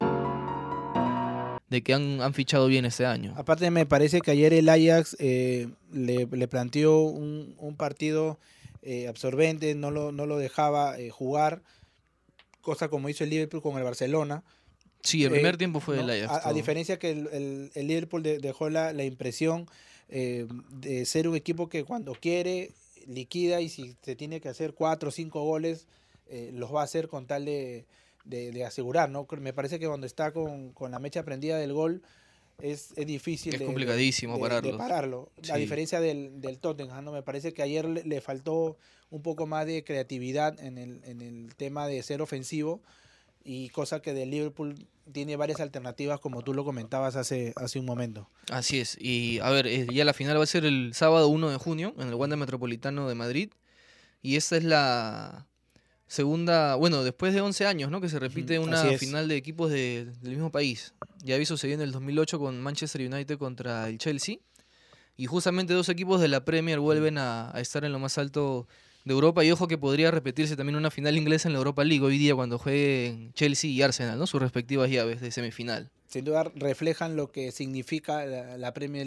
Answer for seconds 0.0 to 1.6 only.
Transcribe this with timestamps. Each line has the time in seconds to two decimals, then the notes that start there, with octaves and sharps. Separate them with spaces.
0.01 D2 C#3 F#3 A#3 A5
0.24 B5
0.48 A#5
0.71 B5
0.95 B1 B2 F#3 A#5
1.06 B5
1.17 A#5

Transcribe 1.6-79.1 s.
de que han, han fichado bien este año. Aparte me parece que ayer el Ajax eh, le, le planteó un, un partido eh, absorbente, no lo, no lo dejaba eh, jugar, cosa como hizo el Liverpool con el Barcelona. Sí, el primer Eh, tiempo fue ¿no? el. A, a diferencia que el, el- el Liverpool de- dejó la, la impresión eh, de ser un equipo que cuando quiere liquida y si se tiene que hacer cuatro o cinco goles, eh, los va a hacer con tal de, de- de asegurar, ¿no? Me parece que cuando está con, con la mecha prendida del gol es, es difícil Es de- complicadísimo de- de pararlos. pararlo. A Sí. diferencia del, del Tottenham, ¿no? Me parece que ayer le, le faltó un poco más de creatividad en el, en el tema de ser ofensivo y cosa que del Liverpool tiene varias alternativas como tú lo comentabas hace, hace un momento. Así es. Y a ver, eh, ya la final va a ser el sábado 1 de junio en el Wanda Metropolitano de Madrid. Y esta es la segunda, bueno, después de 11 años, ¿no? Que se repite una final de equipos de- del mismo país. Ya se viene en el 2008 con Manchester United contra el Chelsea. Y justamente dos equipos de la Premier vuelven a, a estar en lo más alto de Europa. Y ojo que podría repetirse también una final inglesa en la Europa League hoy día cuando jueguen Chelsea y Arsenal, ¿no? Sus respectivas llaves de semifinal. Sin duda reflejan lo que significa la, la Premier